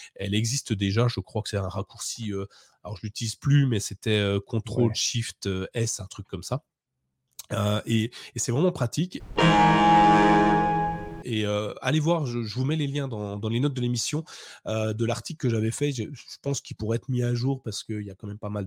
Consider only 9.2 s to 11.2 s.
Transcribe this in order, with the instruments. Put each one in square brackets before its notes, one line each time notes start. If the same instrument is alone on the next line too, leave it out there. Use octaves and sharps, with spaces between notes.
[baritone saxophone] G#2 [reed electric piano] E3 G#4 [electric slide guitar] E4 A#4 [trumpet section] G#5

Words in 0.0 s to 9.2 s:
elle existe déjà. Je crois que c'est un raccourci. alors je l'utilise plus, mais c'était Control Shift S, un truc comme ça. Euh, et, c'est vraiment pratique.